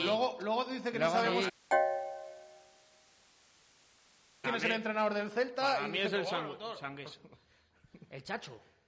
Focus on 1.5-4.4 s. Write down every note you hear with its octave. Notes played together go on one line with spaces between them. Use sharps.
F#4 C#5 D#5 F5 G5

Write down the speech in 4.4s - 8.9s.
quién es el A mí- entrenador del Celta. Y mí dice es el bueno, todo. sangués. El Chacho.